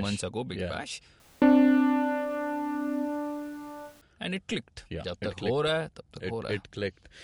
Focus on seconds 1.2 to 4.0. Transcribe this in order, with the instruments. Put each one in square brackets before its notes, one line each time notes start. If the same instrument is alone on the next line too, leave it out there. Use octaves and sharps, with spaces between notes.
[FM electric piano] C4 [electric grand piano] D4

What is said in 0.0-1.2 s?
months ago, Big Yeah. Bash,